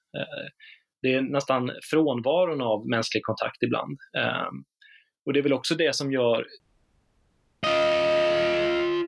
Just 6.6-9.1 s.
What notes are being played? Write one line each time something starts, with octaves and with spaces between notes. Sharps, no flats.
F4 D#5